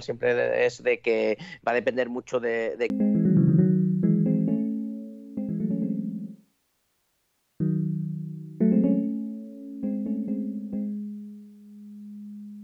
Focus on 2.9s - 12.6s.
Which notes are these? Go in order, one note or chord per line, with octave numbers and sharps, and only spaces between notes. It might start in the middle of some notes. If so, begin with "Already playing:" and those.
Already playing: G#3 C4
G#3 C4
E3 G#3
D#3 F#3
C#3 E3
D#3 F#3
D#3 F#3
E3 G#3
G#3 C4
A3 C#4
G#3 C4
E3 G#3
F#3 A3
A3 C#4
G#3 C4
D#3 F#3
F#3 A3
G#3 C4
A3 C#4
G#3 C4
A3 C#4
G#3 C4
G#3 C4